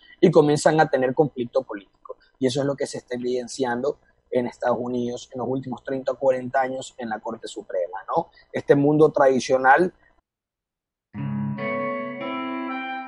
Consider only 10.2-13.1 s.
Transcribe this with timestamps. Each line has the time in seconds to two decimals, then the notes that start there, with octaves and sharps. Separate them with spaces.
11.14 G#2 C#3
11.58 A3 B3 C#5
12.21 C4 E4
12.70 G5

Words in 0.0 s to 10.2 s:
y comienzan a tener conflicto político. Y eso es lo que se está evidenciando en Estados Unidos en los últimos 30 o 40 años en la Corte Suprema, ¿no? Este mundo tradicional